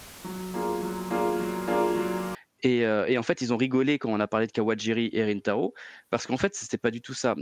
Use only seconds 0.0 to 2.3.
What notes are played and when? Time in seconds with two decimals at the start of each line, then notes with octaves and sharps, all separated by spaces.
0.24 F#3
0.54 A#3 D4 F4 G#4
0.82 F#3
1.10 A#3 D4 F4 G#4
1.40 F#3
1.67 A#3 D4 F4 G#4
1.96 F#3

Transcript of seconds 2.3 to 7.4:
Et, euh, et en fait, ils ont rigolé quand on a parlé de Kawajiri et Rintaro parce qu'en fait, c'était pas du tout ça.